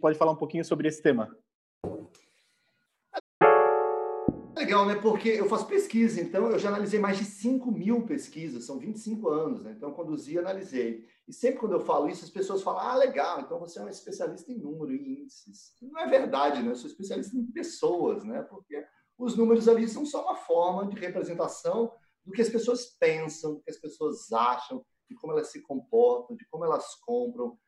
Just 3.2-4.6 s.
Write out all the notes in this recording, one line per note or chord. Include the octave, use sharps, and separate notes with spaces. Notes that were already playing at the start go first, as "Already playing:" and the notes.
F#4 G#4 A4 C#5 D5 F5